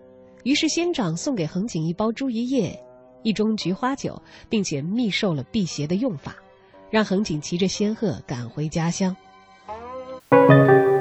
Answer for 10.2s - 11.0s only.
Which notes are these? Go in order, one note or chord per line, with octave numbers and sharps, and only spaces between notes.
C#4 B4 C#5
C#3 D#5 A6
G4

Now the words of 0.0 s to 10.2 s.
于是仙长送给恒景一包茱萸叶，一盅菊花酒，并且密授了辟邪的用法，让恒景骑着仙鹤赶回家乡。